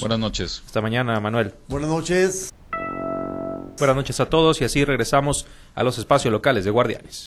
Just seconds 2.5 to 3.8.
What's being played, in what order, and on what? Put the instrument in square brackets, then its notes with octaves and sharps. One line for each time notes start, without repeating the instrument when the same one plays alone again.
[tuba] F#1 [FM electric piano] E5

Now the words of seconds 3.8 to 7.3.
Buenas noches a todos y así regresamos a los espacios locales de Guardianes.